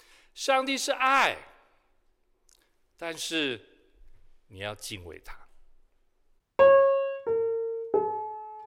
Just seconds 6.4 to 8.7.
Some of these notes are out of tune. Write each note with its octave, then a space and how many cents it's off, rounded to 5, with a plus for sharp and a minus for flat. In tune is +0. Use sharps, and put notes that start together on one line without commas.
C#5 -25
A#4 -40
A4 -45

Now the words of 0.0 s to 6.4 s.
上帝是爱，但是你要敬畏他；